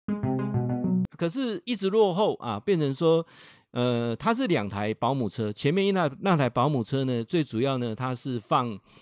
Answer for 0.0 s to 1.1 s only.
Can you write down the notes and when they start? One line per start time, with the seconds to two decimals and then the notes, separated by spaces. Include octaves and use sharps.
0.08 G#3
0.23 C3
0.39 G#3
0.54 B2
0.69 B2
0.84 F#3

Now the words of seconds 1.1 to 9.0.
可是，一直落后啊，变成说，呃，它是两台保姆车，前面那那台保姆车呢，最主要呢，它是放